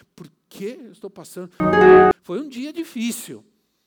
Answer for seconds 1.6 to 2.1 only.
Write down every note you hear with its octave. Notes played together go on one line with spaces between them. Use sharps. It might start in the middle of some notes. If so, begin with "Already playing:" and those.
Already playing: F#2 D#3 F#3 D#4
G#4
F#4
D#4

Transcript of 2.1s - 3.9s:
Foi um dia difícil.